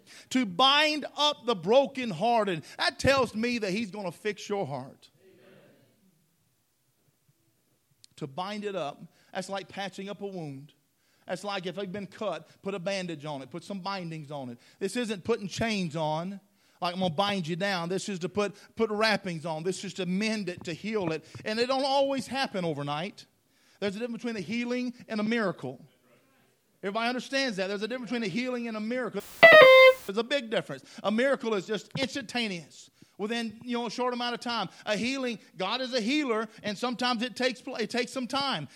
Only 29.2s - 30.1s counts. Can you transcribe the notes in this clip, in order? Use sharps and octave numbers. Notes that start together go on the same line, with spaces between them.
E5
D#5
C5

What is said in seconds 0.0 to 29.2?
To bind up the brokenhearted. That tells me that He's going to fix your heart. To bind it up, that's like patching up a wound. That's like if they've been cut, put a bandage on it, put some bindings on it. This isn't putting chains on like I'm gonna bind you down. This is to put put wrappings on. This is to mend it, to heal it. And it don't always happen overnight. There's a difference between a healing and a miracle. Everybody understands that. There's a difference between a healing and a miracle.